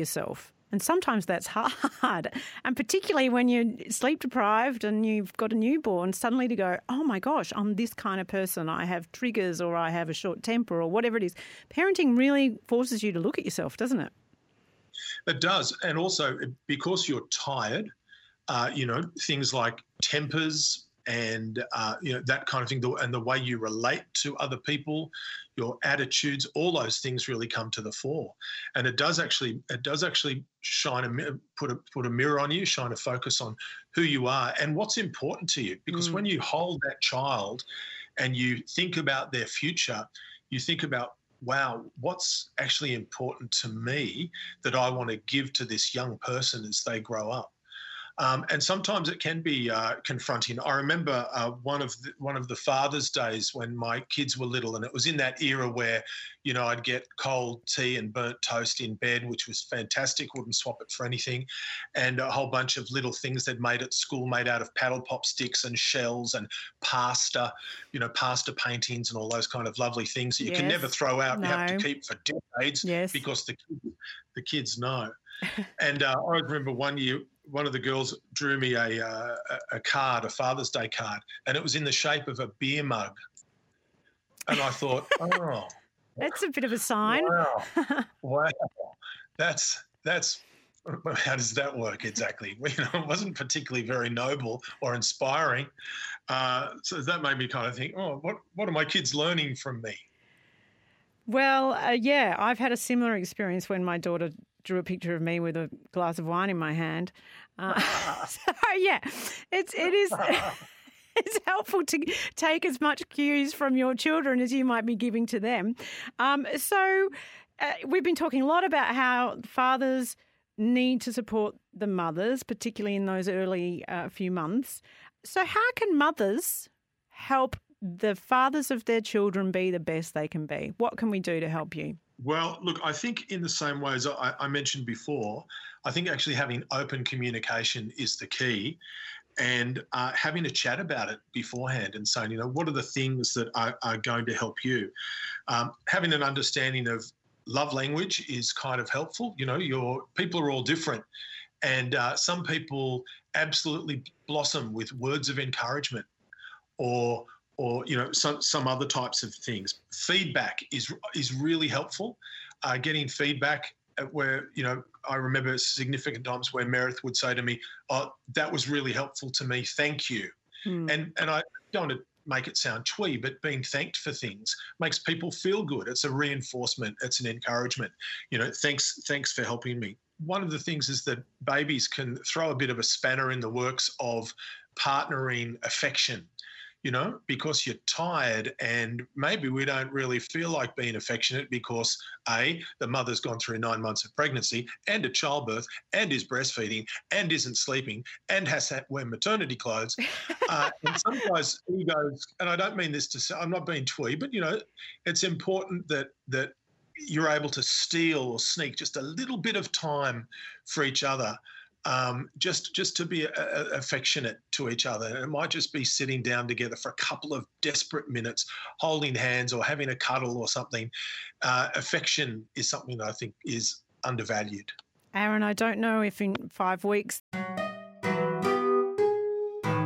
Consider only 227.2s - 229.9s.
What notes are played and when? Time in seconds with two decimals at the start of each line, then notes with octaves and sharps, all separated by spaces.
227.33 F#3
227.57 D#5
228.03 E3 F#3 B4
228.42 B3 F4 G4
228.98 G#4
229.63 A2 D#3 E3